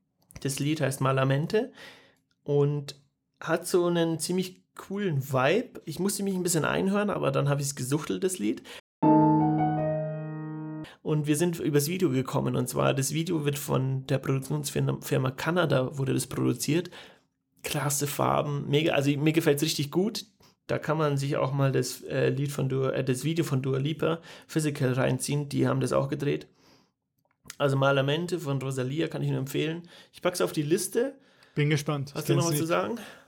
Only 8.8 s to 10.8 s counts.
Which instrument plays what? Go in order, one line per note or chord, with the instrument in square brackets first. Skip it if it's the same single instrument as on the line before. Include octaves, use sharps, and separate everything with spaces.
[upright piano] D#3 A3 D#4 A5
A5
F#5
F#5
D#5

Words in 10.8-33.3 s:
Und wir sind übers Video gekommen. Und zwar, das Video wird von der Produktionsfirma Canada, wurde das produziert. Klasse Farben, mega, also mir gefällt es richtig gut. Da kann man sich auch mal das äh, Lied von Dua, äh, das Video von Dua Lipa, Physical, reinziehen. Die haben das auch gedreht. Also Malamente von Rosalia kann ich nur empfehlen. Ich pack's auf die Liste. Bin gespannt. Hast du noch was zu sagen?